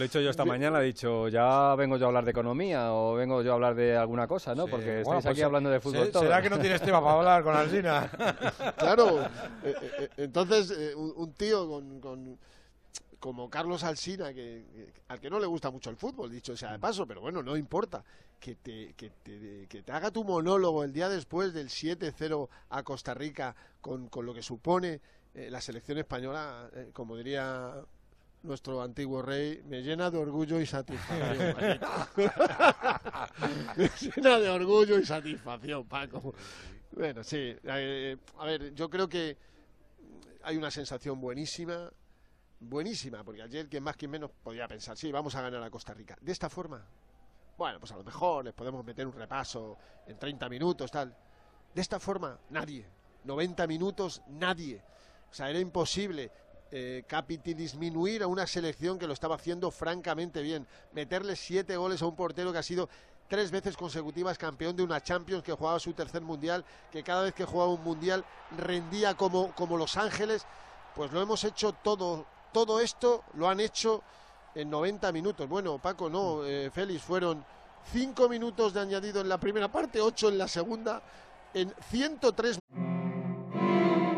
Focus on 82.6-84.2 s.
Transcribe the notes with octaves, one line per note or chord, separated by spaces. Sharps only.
C3 F3 F#3
D3 F#3 G3 B3 E4 F4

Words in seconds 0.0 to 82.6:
he dicho yo esta mañana, he dicho, ya vengo yo a hablar de economía o vengo yo a hablar de alguna cosa, ¿no? Porque estáis aquí pues hablando de fútbol todo. ¿Será que no tienes tema para hablar con Alsina? claro. Eh, eh, entonces, un, tío con como Carlos Alsina, que, al que no le gusta mucho el fútbol, dicho sea de mm. paso, pero bueno, no importa, que te, que te, que te haga tu monólogo el día después del 7-0 a Costa Rica con, con, lo que supone eh, la selección española, eh, como diría nuestro antiguo rey, me llena de orgullo y satisfacción. me llena de orgullo y satisfacción, Paco. Bueno, sí, eh, a ver, yo creo que hay una sensación buenísima buenísima, porque ayer quien más quien menos podía pensar, sí, vamos a ganar a Costa Rica. De esta forma, bueno, pues a lo mejor les podemos meter un repaso en 30 minutos, tal. De esta forma, nadie. 90 minutos, nadie. O sea, era imposible eh, disminuir a una selección que lo estaba haciendo francamente bien. Meterle siete goles a un portero que ha sido tres veces consecutivas campeón de una Champions, que jugaba su tercer mundial, que cada vez que jugaba un mundial rendía como, como Los Ángeles. Pues lo hemos hecho todo todo esto lo han hecho en 90 minutos. Bueno, Paco, no, eh, Félix, fueron 5 minutos de añadido en la primera parte, 8 en la segunda. en 103